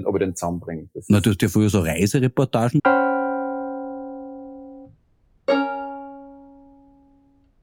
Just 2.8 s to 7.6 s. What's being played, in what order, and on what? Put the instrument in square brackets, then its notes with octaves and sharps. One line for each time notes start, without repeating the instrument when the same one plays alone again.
[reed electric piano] C#4 C5 F#5 G5 B5 F6
[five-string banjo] C#4 A#4 C#5